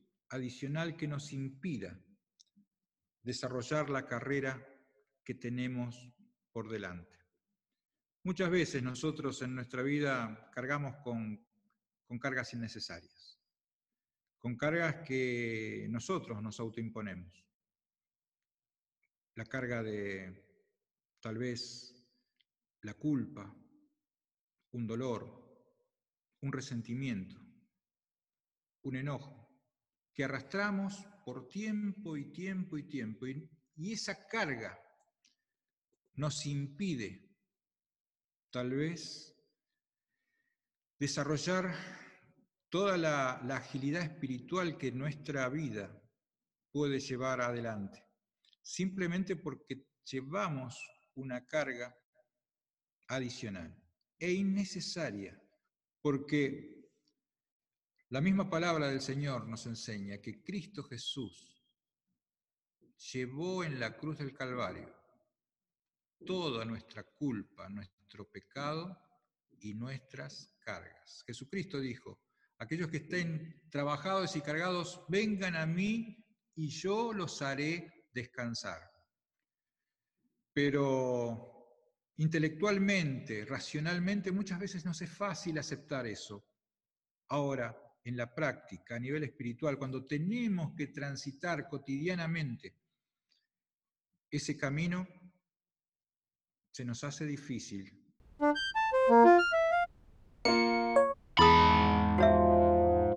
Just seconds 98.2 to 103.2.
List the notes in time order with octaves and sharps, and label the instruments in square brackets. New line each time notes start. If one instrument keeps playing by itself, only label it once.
[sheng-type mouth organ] D4
G6
A5
C5
A#3
F4
F6
E5
F5
[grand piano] A#3 F4 [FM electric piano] C#7
[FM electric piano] C#5
[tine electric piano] E2 A5 [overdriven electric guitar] G#2 B5 [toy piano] E4 G#4 D#6
[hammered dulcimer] F3 [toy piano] F#4 C#5 E5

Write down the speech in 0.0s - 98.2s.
adicional que nos impida desarrollar la carrera que tenemos por delante. Muchas veces nosotros en nuestra vida cargamos con, con cargas innecesarias, con cargas que nosotros nos autoimponemos. La carga de tal vez la culpa, un dolor, un resentimiento, un enojo, que arrastramos por tiempo y tiempo y tiempo. Y, esa carga nos impide tal vez desarrollar toda la, agilidad espiritual que nuestra vida puede llevar adelante, simplemente porque llevamos una carga adicional e innecesaria, porque la misma palabra del Señor nos enseña que Cristo Jesús llevó en la cruz del Calvario toda nuestra culpa, nuestro pecado y nuestras cargas. Jesucristo dijo, aquellos que estén trabajados y cargados, vengan a mí y yo los haré descansar. Pero intelectualmente, racionalmente, muchas veces no es fácil aceptar eso. Ahora, en la práctica, a nivel espiritual, cuando tenemos que transitar cotidianamente ese camino, se nos hace difícil